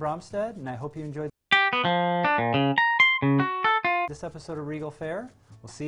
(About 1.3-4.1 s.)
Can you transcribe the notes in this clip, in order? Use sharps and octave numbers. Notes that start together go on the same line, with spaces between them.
G4
B3
F3
D4
A#2
C#3
A#5
C6
C#3
F#4
A4
F4